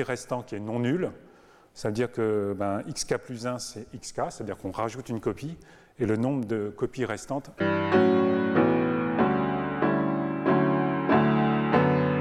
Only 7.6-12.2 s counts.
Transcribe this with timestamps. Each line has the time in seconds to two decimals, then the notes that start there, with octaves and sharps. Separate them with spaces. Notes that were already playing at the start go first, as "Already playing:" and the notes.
Already playing: G2 E3 G3
7.92 A2 F#3 C#4 F#4
8.55 B1 A2 E3 B3 F#4
9.18 D2 D3 G3 C#4 F#4
9.82 D2 D3 G3 C#4 E4
10.46 D2 D3 F#3 C#4 E4
11.09 D2 D3 F#3 A3 E4
11.72 F#2 D3 F#3 B3